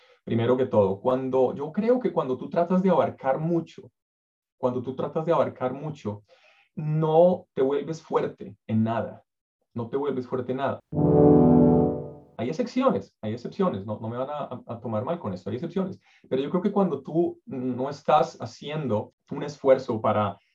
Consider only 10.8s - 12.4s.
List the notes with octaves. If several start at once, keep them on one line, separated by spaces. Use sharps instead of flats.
E2 G2 B2 D3